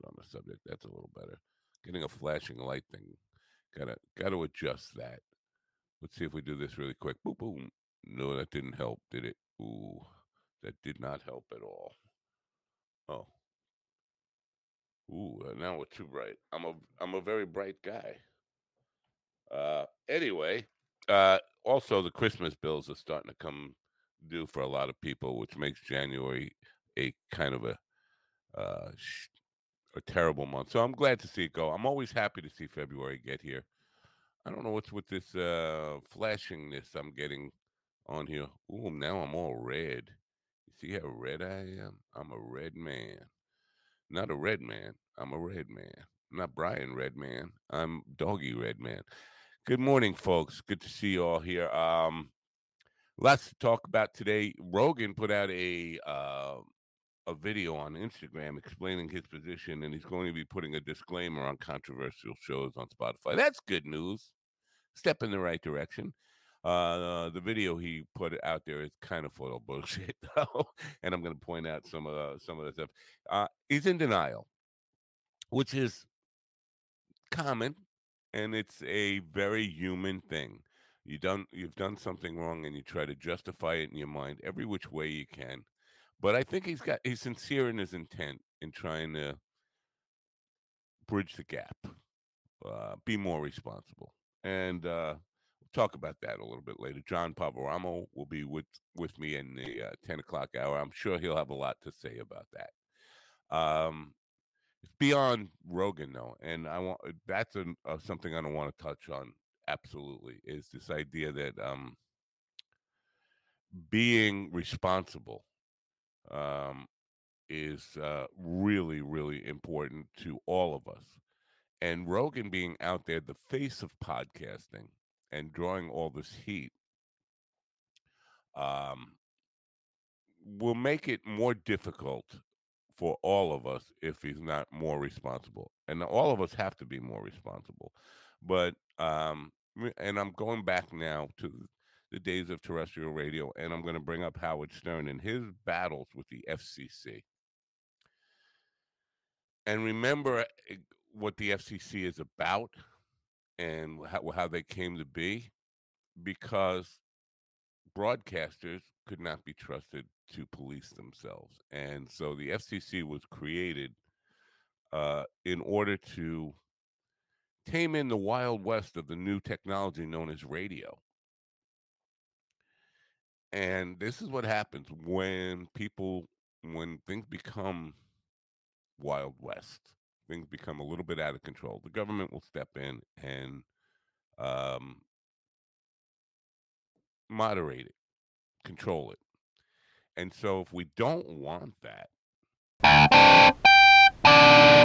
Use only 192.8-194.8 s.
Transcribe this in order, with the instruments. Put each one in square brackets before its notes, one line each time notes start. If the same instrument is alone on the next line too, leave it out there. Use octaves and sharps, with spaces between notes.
[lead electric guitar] D2
C4 D4
G5
B2 D5